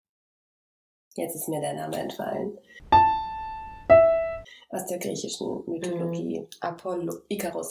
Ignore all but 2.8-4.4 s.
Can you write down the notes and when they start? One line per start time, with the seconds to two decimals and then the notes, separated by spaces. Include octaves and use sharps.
2.92 A5
3.90 E5